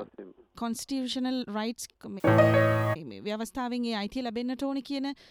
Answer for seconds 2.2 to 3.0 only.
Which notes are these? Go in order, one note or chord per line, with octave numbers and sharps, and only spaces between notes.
A2 E3 C#5
D#5
C#5